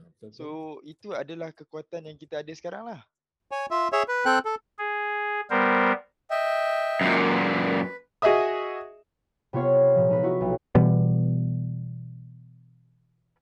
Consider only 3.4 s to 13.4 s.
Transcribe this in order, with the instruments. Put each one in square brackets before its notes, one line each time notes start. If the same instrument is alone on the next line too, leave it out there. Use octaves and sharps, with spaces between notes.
[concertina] C#5 G#5
F4 E5
G#4 C#5 E5
B4
C4 A4 G5 F#6
A4
[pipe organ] G#4
G3 B3 A#4 C5
[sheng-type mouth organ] D#5 E5 G5
[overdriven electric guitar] F#2 A#2
[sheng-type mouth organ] B4
[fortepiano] F#4 G#4 D#5 E5 D#6
[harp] C3 B3 F4 C#5 F5 F6
A#2 F3
G#3 D#4 B4
E4 F#4
B1
[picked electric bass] B2 E3 G3 B3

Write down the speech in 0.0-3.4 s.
So itu adalah kekuatan yang kita ada sekarang lah.